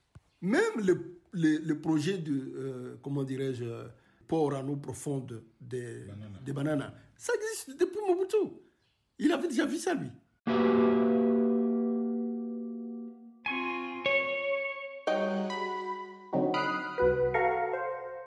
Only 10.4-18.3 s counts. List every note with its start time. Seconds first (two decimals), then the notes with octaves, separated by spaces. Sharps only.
10.47 A#3 F#4 G4 B4 E5
13.46 C4 F4 G#5 C#6
14.06 C#5
15.07 F#3 G3 D#4 G#4 D#5 G5 F#6
15.50 F#4 B5
16.33 D3 F#3 C4 D#4 F#4
16.54 B5 D#6 F6 F#6 C7 D7
16.98 C2 F#4 B4
17.34 F#4 A4 F5 A#5 C#6
17.73 C5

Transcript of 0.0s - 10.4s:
Même le, le, projet de, comment dirais-je, port en eau profonde des, des bananes, ça existe depuis Mobutu. Il avait déjà vu ça, lui.